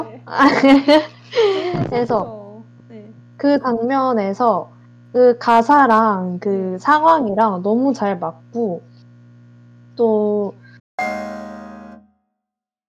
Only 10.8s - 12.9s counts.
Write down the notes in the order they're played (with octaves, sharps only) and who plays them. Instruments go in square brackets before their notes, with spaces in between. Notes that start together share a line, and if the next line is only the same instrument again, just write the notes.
[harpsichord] D#2 D#3 G#3 C#4 [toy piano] F#5